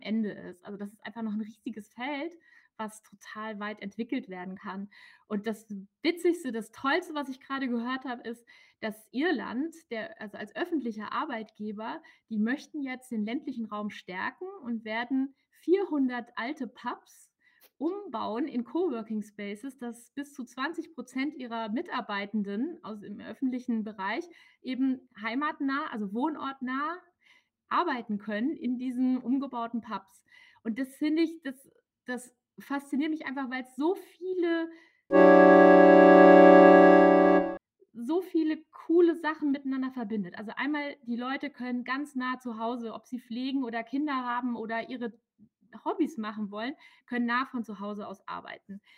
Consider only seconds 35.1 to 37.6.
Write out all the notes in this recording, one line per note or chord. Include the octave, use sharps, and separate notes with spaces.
F#3 D4 E4 G4 C#5